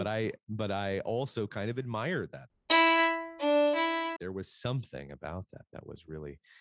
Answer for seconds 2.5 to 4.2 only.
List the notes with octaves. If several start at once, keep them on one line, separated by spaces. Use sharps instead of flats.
E4
D4
E4